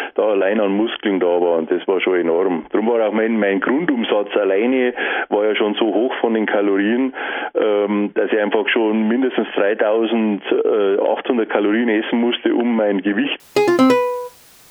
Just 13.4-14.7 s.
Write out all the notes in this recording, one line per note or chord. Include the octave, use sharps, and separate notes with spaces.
G#4
F4
C4
B4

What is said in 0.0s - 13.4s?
da allein an Muskeln da war und das war schon enorm. Darum war auch mein, mein Grundumsatz alleine war ja schon so hoch von den Kalorien, ähm, dass ich einfach schon mindestens 3800 Kalorien essen musste, um mein Gewicht